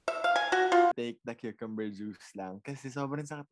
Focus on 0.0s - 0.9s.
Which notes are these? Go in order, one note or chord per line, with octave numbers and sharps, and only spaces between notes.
E5
F5
G#5
F#4
F4